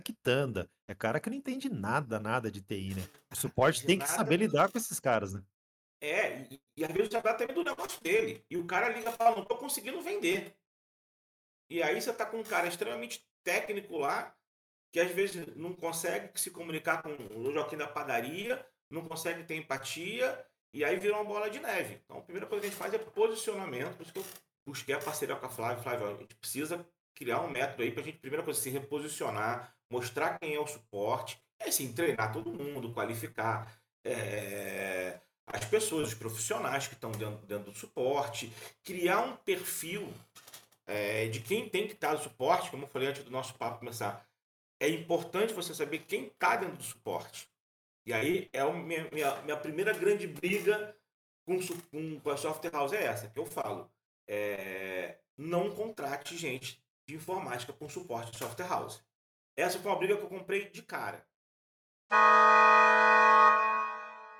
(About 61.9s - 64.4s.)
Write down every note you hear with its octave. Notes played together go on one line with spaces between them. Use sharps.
A3 B4 D#5 G#5